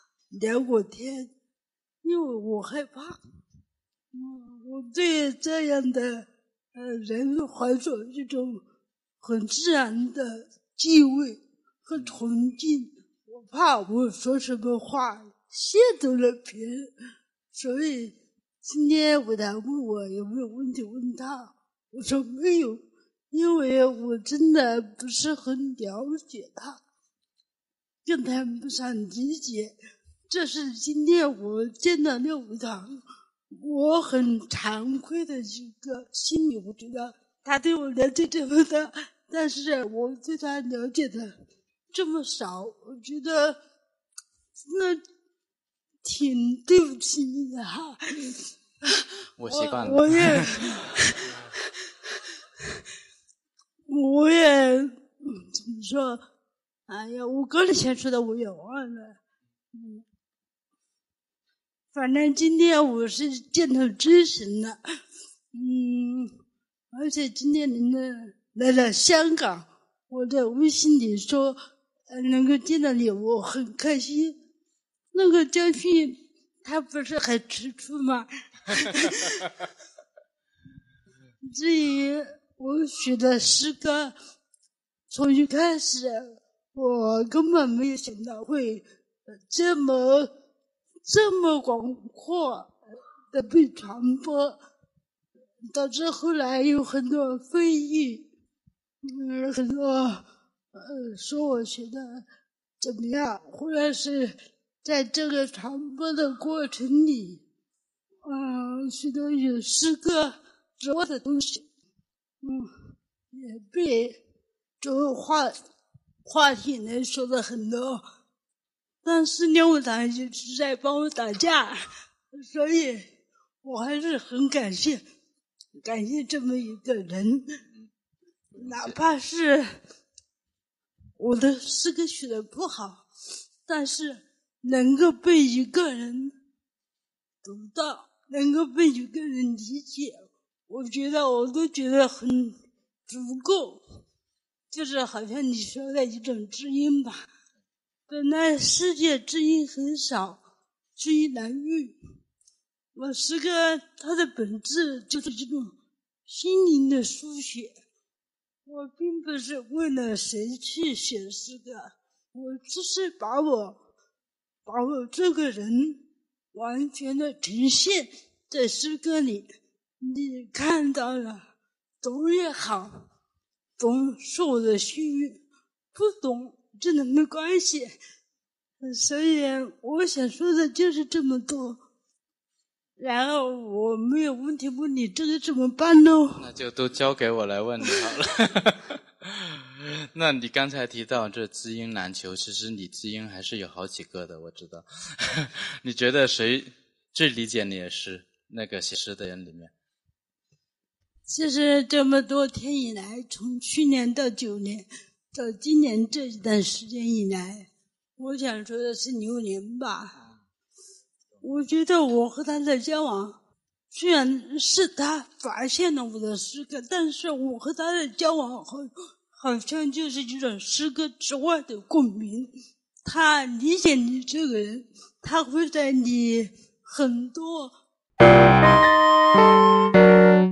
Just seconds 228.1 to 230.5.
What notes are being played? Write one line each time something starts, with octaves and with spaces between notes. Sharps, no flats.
C2 A#2 G5
D#4 C6
A6 A#6
G3 A4
F#3 D4 A#4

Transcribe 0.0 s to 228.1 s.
聊过天，因为我害怕。我我对这样的呃人怀着一种很自然的敬畏和崇敬，我怕我说什么话亵渎了别人，所以今天我他问我有没有问题问他，我说没有。因为我真的不是很了解他，更谈不上理解。这是今天我见到廖武堂，我很惭愧的一个心理。我觉得他对我了解这么多，但是我对他了解的这么少，我觉得那挺对不起你的哈。我习惯了。我也。我也怎么说？哎呀，我个人想说的我也忘了。嗯，反正今天我是见到真神了。嗯，而且今天您呢来了香港，我在微信里说能够见到你，我很开心。那个江勋他不是很吃醋吗？至于。我写的诗歌，从一开始我根本没有想到会这么这么广阔的被传播，导致后来有很多非议，嗯，很多呃说我写的怎么样，或者是在这个传播的过程里，嗯，许多有诗歌之外的东西。嗯，也被这个话话题呢说的很多，但是呢，我堂一直在帮我打架，所以我还是很感谢感谢这么一个人，哪怕是我的诗歌写的不好，但是能够被一个人读到，能够被一个人理解。我觉得我都觉得很足够，就是好像你说的一种知音吧。本来世界知音很少，知音难遇。我诗歌它的本质就是这种心灵的书写。我并不是为了谁去写诗歌，我只是把我把我这个人完全的呈现在诗歌里。你看到了，懂也好，懂是我的幸运，不懂真的没关系。所以我想说的就是这么多。然后我没有问题问你，这个怎么办呢？那就都交给我来问你好了。那你刚才提到这知音难求，其实你知音还是有好几个的，我知道。你觉得谁最理解你的诗？那个写诗的人里面？其实这么多天以来，从去年到九年，到今年这一段时间以来，我想说的是牛年吧。我觉得我和他的交往，虽然是他发现了我的诗歌，但是我和他的交往好，好像就是一种诗歌之外的共鸣。他理解你这个人，他会在你很多。